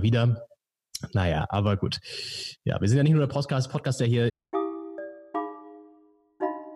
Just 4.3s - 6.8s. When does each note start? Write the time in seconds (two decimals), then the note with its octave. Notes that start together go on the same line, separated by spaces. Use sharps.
4.53 E4 G4 F5 G#5 D6 D#6
4.98 D5
5.34 D#4 G#4 F5 B5 D6
6.40 D4 D#4 F#4 D#5 F5 B5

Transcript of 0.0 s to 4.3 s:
wieder. Naja, aber gut. Ja, wir sind ja nicht nur der Podcast, Podcast der hier